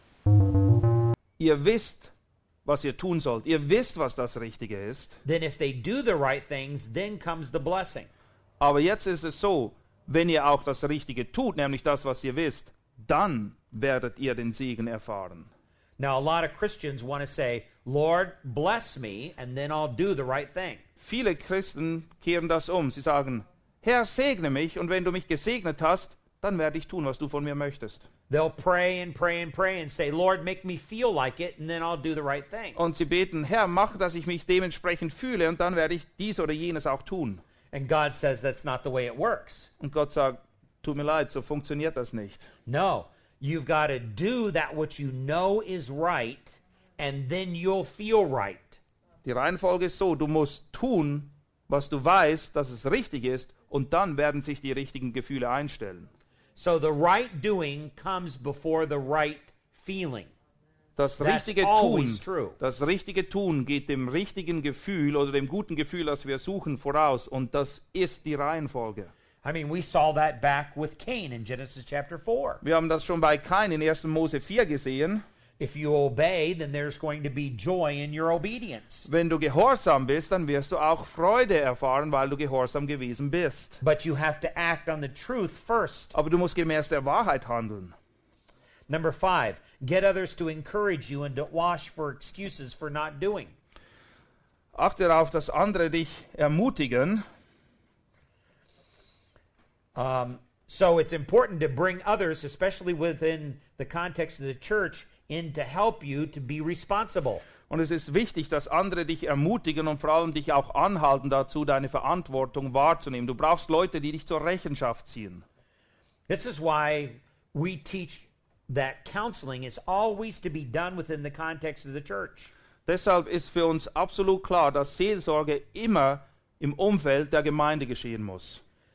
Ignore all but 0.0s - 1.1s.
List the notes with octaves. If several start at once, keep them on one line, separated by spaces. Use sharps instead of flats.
G#2
G2
G2
A#2
A#2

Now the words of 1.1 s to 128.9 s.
ihr wisst, was ihr tun sollt. Ihr wisst, was das Richtige ist. then if they do the right things, then comes the blessing. Aber jetzt ist es so, wenn ihr auch das Richtige tut, nämlich das, was ihr wisst, dann werdet ihr den Segen erfahren. Now, a lot of Christians want to say, Lord, bless me, and then I'll do the right thing. Viele Christen kehren das um. Sie sagen, Herr, segne mich und wenn du mich gesegnet hast, dann werde ich tun, was du von mir möchtest. They'll pray and pray and pray and say, Lord, make me feel like it, and then I'll do the right thing. Und sie beten, Herr, mach, dass ich mich dementsprechend fühle und dann werde ich dies oder jenes auch tun. And God says that's not the way it works. Und Gott sagt, tut mir leid, so funktioniert das nicht. No, you've got to do that which you know is right, and then you'll feel right. Die Reihenfolge ist so, du musst tun, was du weißt, dass es richtig ist, und dann werden sich die richtigen Gefühle einstellen. So the right doing comes before the right feeling. Das richtige Tun, das richtige Tun geht dem richtigen Gefühl oder dem guten Gefühl, das wir suchen, voraus, und das ist die Reihenfolge. I mean, we saw that back with Cain in Genesis chapter 4. Wir haben das schon bei Kain in 1. Mose 4 gesehen. If you obey, then there's going to be joy in your obedience. Wenn du gehorsam bist, dann wirst du auch Freude erfahren, weil du gehorsam gewesen bist. But you have to act on the truth first. Aber du musst gemäß der Wahrheit handeln. Number five, get others to encourage you and to wash for excuses for not doing. Achte darauf, dass andere dich ermutigen. Um, so it's important to bring others, especially within the context of the church, in to help you to be responsible. Und es ist wichtig, dass andere dich ermutigen und vor allem dich auch anhalten dazu, deine Verantwortung wahrzunehmen. Du brauchst Leute, die dich zur Rechenschaft ziehen. This is why we teach that counseling is always to be done within the context of the church. Deshalb ist für uns absolut klar, dass Seelsorge immer im Umfeld der Gemeinde geschehen muss.